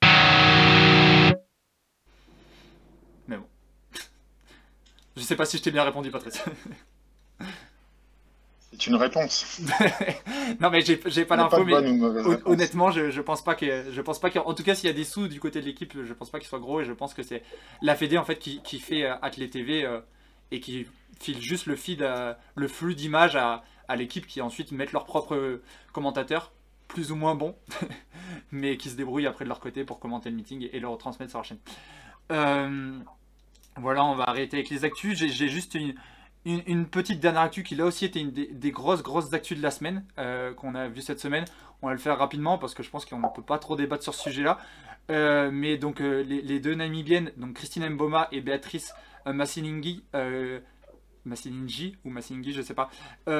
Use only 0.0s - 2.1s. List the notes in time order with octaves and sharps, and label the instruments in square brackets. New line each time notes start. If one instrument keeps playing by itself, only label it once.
[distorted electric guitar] D#3 F#3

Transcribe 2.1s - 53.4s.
Mais bon. Je sais pas si je t'ai bien répondu, Patrice. C'est une réponse. non, mais j'ai pas l'info, mais honnêtement, je, je pense pas que, je pense pas qu'en en tout cas, s'il y a des sous du côté de l'équipe, je pense pas qu'ils soient gros et je pense que c'est la Fédé en fait qui, qui fait euh, Athlé TV euh, et qui file juste le feed, à- le flux d'images à, à l'équipe qui ensuite mettent leurs propres commentateurs, plus ou moins bons, mais qui se débrouillent après de leur côté pour commenter le meeting et le retransmettre sur leur chaîne. Euh, voilà, on va arrêter avec les actus. J'ai- juste une, une, une petite dernière actu qui là aussi était une des, des grosses grosses actus de la semaine euh, qu'on a vu cette semaine. On va le faire rapidement parce que je pense qu'on ne peut pas trop débattre sur ce sujet-là. Euh, mais donc euh, les, les deux Namibiennes, donc Christine Mboma et Béatrice Masilingi, Masilingi ou Masilingi, je sais pas,